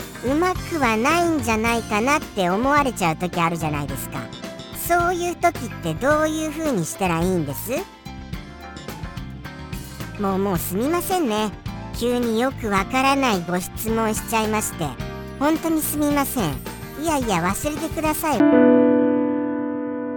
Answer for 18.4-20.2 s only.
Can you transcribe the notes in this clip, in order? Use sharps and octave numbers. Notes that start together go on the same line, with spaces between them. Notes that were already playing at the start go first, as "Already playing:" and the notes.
Already playing: D4 E4
B3